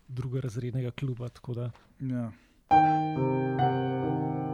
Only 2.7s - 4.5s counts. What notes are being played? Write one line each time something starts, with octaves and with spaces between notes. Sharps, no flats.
D#3 G5
C3
C3 F#5
D#3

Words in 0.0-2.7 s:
drugorazrednega kluba. tako da- Ja.